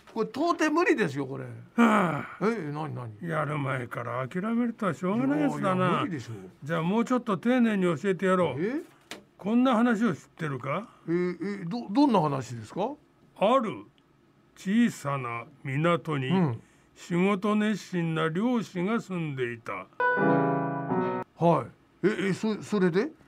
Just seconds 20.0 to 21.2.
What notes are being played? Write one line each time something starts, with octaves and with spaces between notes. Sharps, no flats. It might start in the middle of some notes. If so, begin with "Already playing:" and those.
Already playing: B4
C#3 E3 G3
B2 F#3